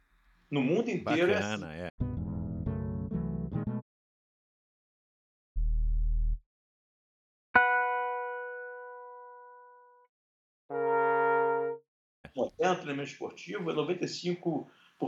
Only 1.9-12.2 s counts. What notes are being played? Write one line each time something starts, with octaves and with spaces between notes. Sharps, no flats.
C2 G2 B2 B3
D#1 E2 G#2
B1 F#2 C#3 A3
C2 E3 F#3 A3
G2 A#2 D#3 G#3
B2 G#3 A3
D#1
B4 F#5
C#3 A#4